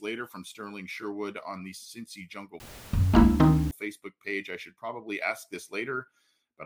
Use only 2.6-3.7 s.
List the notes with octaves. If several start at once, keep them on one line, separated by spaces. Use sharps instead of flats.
F#2
D2 G#3 A#3 D4 E4
D#3 C4 D#4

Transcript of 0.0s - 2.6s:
later from Sterling Sherwood on the Cincy Jungle